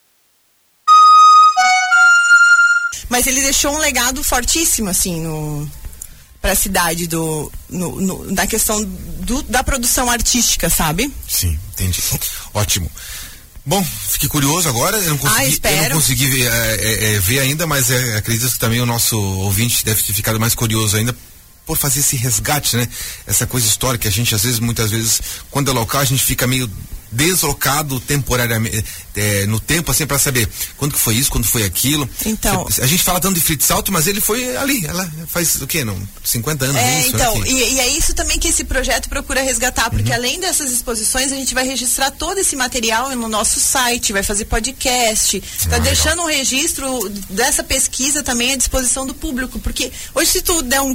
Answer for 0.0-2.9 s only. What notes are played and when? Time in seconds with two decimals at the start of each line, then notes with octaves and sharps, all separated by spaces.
0.88 D#6
1.57 F#5
1.91 F6